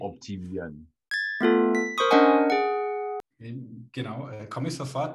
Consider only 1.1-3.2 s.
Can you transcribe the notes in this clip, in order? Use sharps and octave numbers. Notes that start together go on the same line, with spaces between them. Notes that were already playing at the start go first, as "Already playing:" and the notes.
G#6 A6
A3 B3 F4 A4
B6
A#4 C5 C6 C#6 D#6
C#4 D4 A#4 D#5 F#5 G#5
G#4 F#5